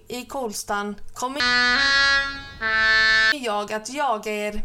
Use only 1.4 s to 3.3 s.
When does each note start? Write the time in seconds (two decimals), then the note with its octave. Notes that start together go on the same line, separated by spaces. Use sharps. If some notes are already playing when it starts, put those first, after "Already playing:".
Already playing: B3
1.76 C#4
2.63 A3